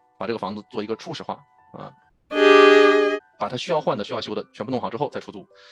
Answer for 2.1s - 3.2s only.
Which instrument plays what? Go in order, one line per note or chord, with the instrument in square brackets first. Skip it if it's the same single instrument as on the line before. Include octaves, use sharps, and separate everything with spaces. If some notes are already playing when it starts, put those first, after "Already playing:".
[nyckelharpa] D4 G4 [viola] G#4 D#5